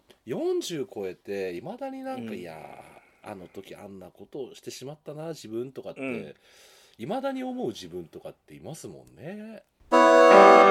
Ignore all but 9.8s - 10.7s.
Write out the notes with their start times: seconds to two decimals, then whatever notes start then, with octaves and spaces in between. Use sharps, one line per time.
9.92 B3 E4 C#5
10.30 G3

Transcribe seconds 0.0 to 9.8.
よ。40超えていまだになんか、うんいやーあの時あんなことをしてしまったな自分とかっうん。ていま、未だに思う自分とかっていますもんね。